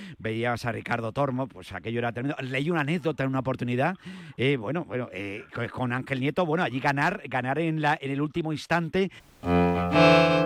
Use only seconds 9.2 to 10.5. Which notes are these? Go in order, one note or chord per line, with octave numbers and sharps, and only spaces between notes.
F2
D3 E3 C5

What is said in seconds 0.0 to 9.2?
veías a Ricardo Tormo, pues aquello era tremendo. Leí una anécdota en una oportunidad, eh, bueno, bueno, eh, con- con Ángel Nieto, bueno, allí ganar, ganar en, la, en el último instante